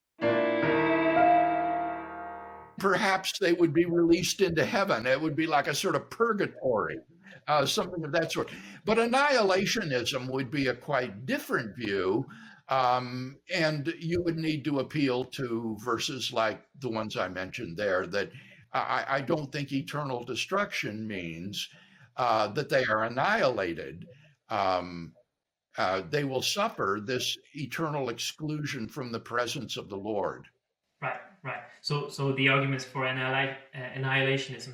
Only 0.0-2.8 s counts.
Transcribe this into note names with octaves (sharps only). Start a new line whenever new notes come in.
A#2 A#3 D4 E4
D#1 D#3 A#4
F5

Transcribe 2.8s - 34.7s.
perhaps they would be released into heaven. It would be like a sort of purgatory, uh, something of that sort. But annihilationism would be a quite different view. Um, and you would need to appeal to verses like the ones I mentioned there that I, I don't think eternal destruction means uh, that they are annihilated. Um, uh, they will suffer this eternal exclusion from the presence of the Lord. Right, right. So, so the arguments for annihil- uh, annihilationism